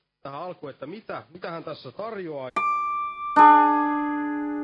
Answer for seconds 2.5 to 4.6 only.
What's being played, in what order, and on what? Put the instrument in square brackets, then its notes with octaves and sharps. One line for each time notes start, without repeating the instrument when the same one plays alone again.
[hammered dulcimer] D6
D4 G#4